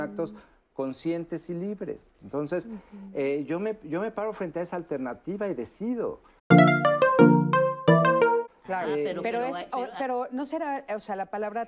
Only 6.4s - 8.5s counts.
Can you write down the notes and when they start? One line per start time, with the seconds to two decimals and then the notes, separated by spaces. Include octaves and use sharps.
6.50 D3 F3 A#3 F5
6.58 E5
6.68 F5
6.85 D5
7.02 C5
7.19 D3 F3 A#3 A#4
7.53 C5
7.88 E3 A#3 E4 D5
8.05 C5
8.22 A#4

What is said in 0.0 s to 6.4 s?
actos conscientes y libres. Entonces, eh, yo, me, yo me paro frente a esa alternativa y decido.